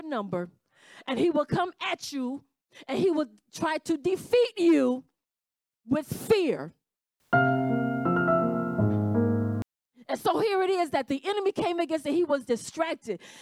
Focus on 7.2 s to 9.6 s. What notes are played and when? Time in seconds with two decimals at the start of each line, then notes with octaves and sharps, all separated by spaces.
7.33 C3 F5 F6
7.69 A#3
8.05 F3 E6
8.16 F6
8.27 E5 E6
8.41 A#3
8.78 G#2
9.14 A#3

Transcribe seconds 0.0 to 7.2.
number and he will come at you and he will try to defeat you with fear.